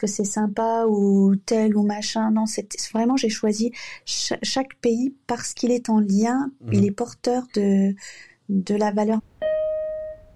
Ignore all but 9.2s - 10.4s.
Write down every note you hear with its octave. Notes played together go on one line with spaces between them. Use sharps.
D#5